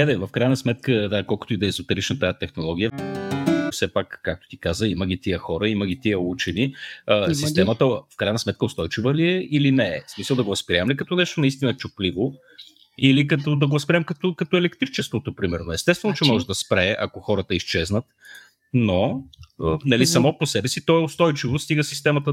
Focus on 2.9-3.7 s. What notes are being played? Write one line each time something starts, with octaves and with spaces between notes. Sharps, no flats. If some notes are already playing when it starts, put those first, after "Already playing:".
Already playing: C#3
G3
B3
C#3
C#3 D4 E4